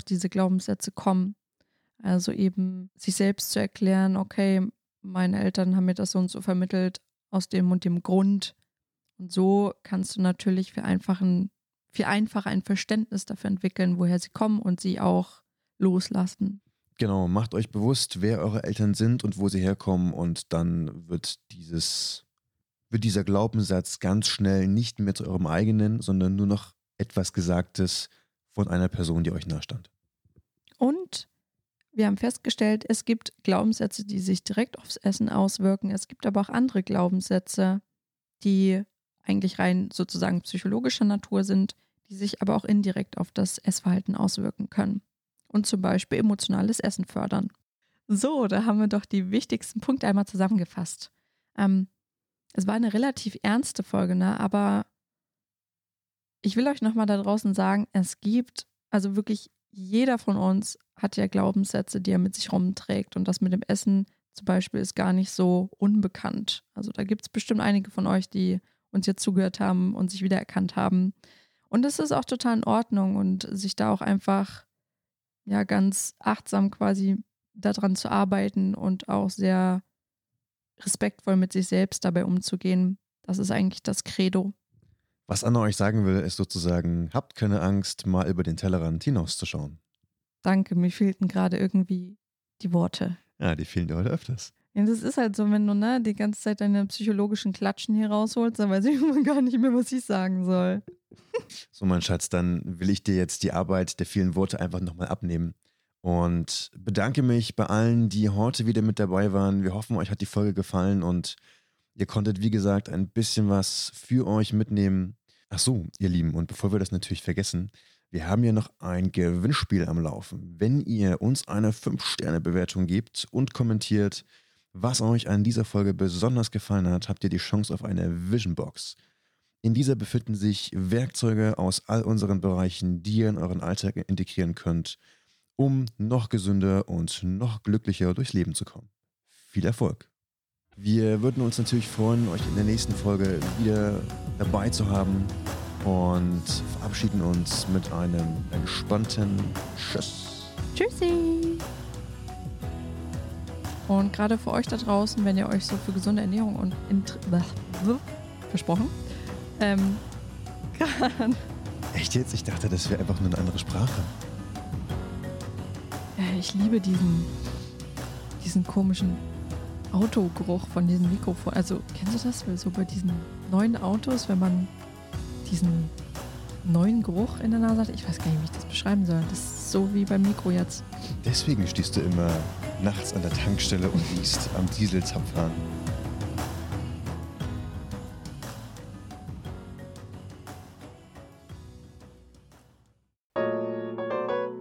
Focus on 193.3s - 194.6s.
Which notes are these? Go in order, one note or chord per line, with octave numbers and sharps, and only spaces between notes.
A#2 F#3 A3 C#5 D#5
C#5
B2 F#3 A3 C5 D5
B4 C#5